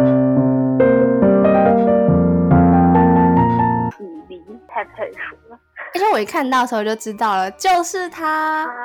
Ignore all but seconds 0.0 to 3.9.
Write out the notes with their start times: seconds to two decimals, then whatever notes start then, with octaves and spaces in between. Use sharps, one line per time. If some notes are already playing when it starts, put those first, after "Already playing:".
Already playing: C3 D5
0.36 C3
0.80 A#3 C5
1.01 C5
1.22 G3 D5
1.44 D#5
1.55 G5
1.65 A#3 F5
1.87 D5
2.08 F2 D5
2.51 F2 F5
2.73 G5
2.94 A#3 A5
3.16 A5
3.37 A#2 A#5
3.59 A5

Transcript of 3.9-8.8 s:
体力太佩服了！而且我一看到的时候就知道了，就是他，